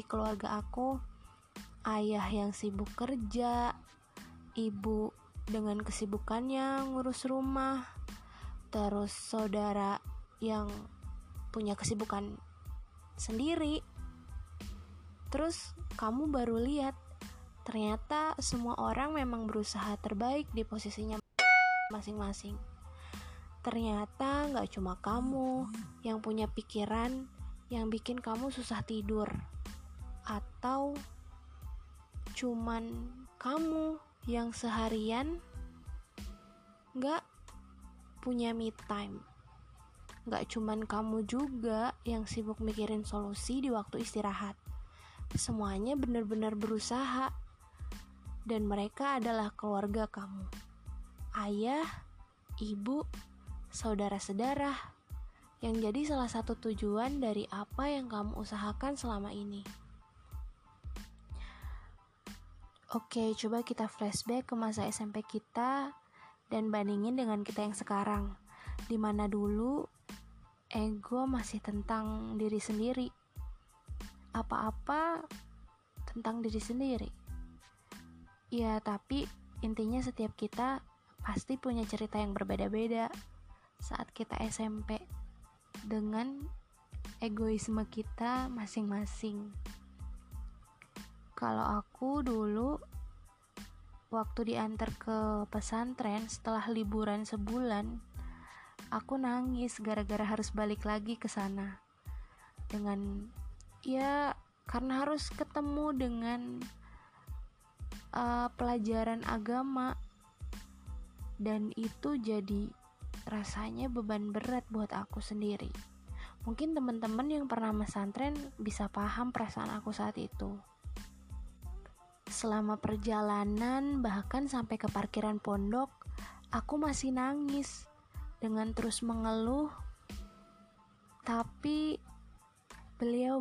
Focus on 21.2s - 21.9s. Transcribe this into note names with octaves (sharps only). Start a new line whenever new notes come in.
F#5